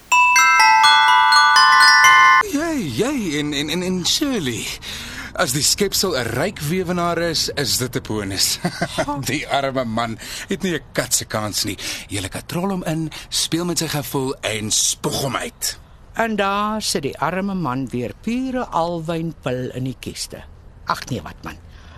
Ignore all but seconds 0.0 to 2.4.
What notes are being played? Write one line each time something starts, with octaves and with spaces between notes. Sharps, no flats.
B5 E7
E6 G6 C7
A5 B6
D6 F#6
B5
D6 F#6
C6 A6
B6
F#6 A6
B6
C6 C7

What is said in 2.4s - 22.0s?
Jy, jy en en en, en Shirley. As die skepsel 'n ryk weewenaar is, is dit 'n bonus. die arme man het nie 'n kat se kans nie. Jy lê katrol hom in, speel met sy gevoel en spoeg hom uit. En daar sit die arme man weer pure alwynpil in die kiste. Ag nee, wat man.